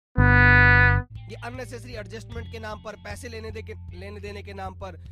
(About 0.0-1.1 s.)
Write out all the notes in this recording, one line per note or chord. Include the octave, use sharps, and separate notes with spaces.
G1 B3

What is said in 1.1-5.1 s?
ये अननेसेसरी एडजस्टमेंट के नाम पर, पैसे लेने दे के लेने देने के नाम पर,